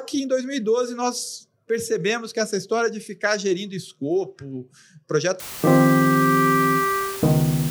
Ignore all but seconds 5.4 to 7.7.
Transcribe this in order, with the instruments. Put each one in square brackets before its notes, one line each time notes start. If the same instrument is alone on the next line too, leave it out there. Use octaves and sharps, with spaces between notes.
[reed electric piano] D#3 F3 C4 [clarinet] G4
[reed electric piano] C#2 D#3 B3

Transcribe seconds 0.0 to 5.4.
que em 2012 nós percebemos que essa história de ficar gerindo escopo, projeto